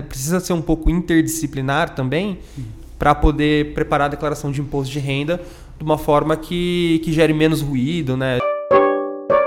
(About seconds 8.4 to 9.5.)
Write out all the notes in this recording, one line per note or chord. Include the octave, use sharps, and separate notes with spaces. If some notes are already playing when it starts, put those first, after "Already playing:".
Already playing: D5
D4 G4 B4 C#5
A#4 C#5 D5